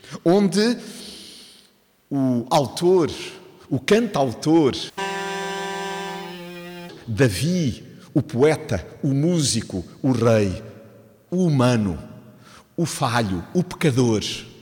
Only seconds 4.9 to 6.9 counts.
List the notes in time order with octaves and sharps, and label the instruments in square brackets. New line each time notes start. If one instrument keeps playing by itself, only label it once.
[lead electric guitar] F3 [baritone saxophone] G3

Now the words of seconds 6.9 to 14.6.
Davi, o poeta, o músico, o rei, o humano, o falho, o pecador,